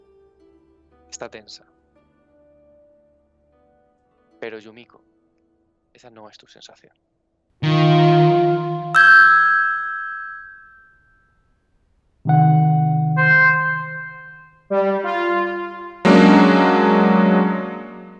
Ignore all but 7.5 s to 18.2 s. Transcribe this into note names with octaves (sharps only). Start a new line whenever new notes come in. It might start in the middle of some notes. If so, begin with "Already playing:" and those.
D#3 F4
E6 G6 G#6
C3 D#3 F#5
C5
G3
F4
F#3 G#3 A#3 C#4 D4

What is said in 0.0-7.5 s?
está tensa. Pero Yumiko, esa no es tu sensación.